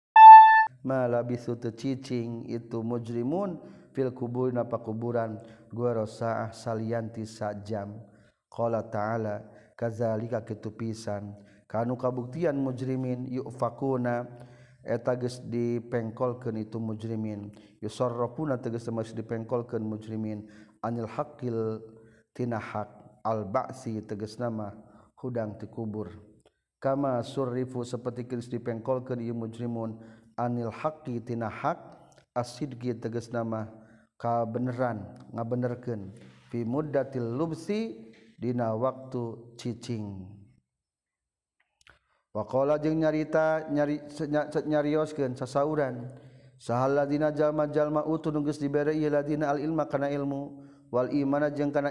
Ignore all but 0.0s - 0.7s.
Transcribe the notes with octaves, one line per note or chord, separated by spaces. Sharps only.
A5